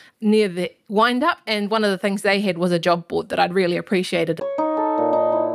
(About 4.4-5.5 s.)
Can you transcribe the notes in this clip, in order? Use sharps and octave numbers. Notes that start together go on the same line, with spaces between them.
C#5
D#4
A4
A#2
D#4
E4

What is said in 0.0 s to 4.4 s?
near the wind up. And one of the things they had was a job board that I'd really appreciated,